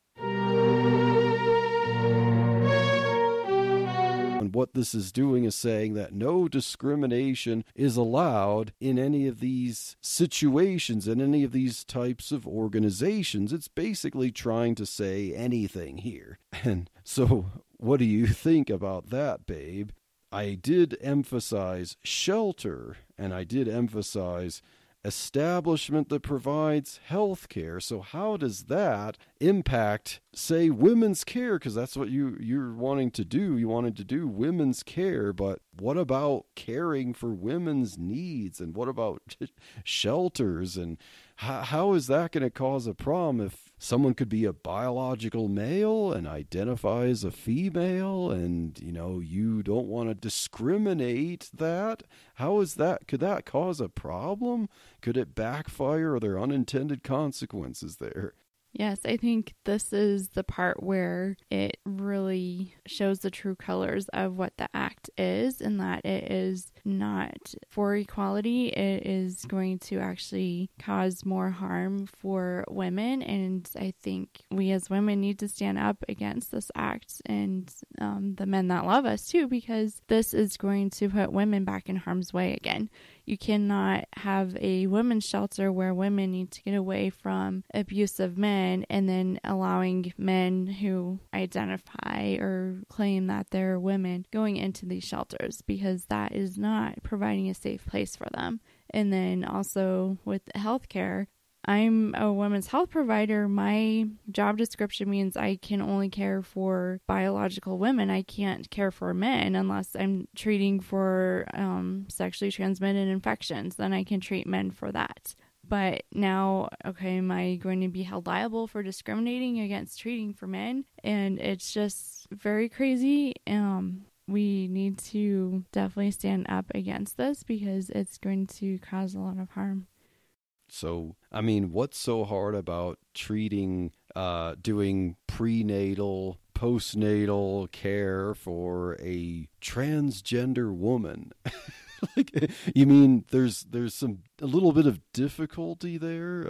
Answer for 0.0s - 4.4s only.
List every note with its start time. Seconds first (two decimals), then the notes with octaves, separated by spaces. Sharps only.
0.20 B2 G3 A#4
1.83 A#2 F#3
2.65 C#5
3.05 A#4
3.46 B2 G3 G4
3.87 F#4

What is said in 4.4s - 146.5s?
And what this is doing is saying that no discrimination is allowed in any of these situations, in any of these types of organizations. It's basically trying to say anything here. And so, what do you think about that, babe? I did emphasize shelter and I did emphasize establishment that provides health care. So, how does that impact, say, women's care? Because that's what you, you're wanting to do. You wanted to do women's care, but what about caring for women's needs? And what about shelters? And how, how is that going to cause a problem if someone could be a biological male and identify as a female and, you know, you don't want to discriminate that? How is that? Could that cause a problem? Could it backfire? Are there unintended consequences there? Yes, I think this is the part where it really shows the true colors of what the act is, and that it is not for equality. It is going to actually cause more harm for women. And I think we as women need to stand up against this act and um, the men that love us too, because this is going to put women back in harm's way again. You cannot have a women's shelter where women need to get away from abusive men and then allowing men who identify or claim that they're women going into these shelters because that is not providing a safe place for them. And then also with healthcare, I'm a women's health provider. My job description means I can only care for biological women. I can't care for men unless I'm treating for um, sexually transmitted infections. Then I can treat men for that. But now, okay, am I going to be held liable for discriminating against treating for men? And it's just very crazy. Um, we need to definitely stand up against this because it's going to cause a lot of harm. So, I mean, what's so hard about treating, uh, doing prenatal, postnatal care for a transgender woman? like, you mean there's there's some a little bit of difficulty there?